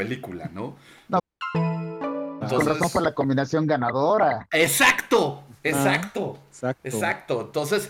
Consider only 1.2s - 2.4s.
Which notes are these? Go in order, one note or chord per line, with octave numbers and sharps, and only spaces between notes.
C6 E6 F6
E3 A4 E5 B5 D#7
C#4 B4 D5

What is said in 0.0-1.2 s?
película, ¿no? No,